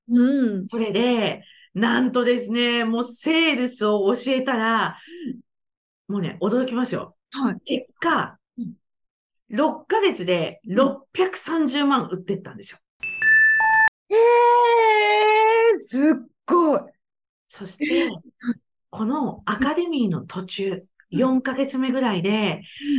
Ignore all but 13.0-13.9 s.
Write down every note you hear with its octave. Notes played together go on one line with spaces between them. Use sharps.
E7
A6
A5
A6